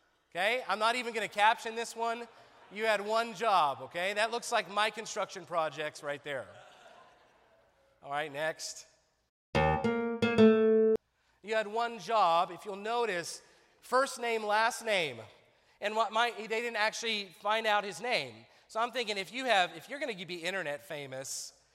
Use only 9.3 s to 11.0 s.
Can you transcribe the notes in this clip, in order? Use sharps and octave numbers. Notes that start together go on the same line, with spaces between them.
D#2
A#3
A#3
A3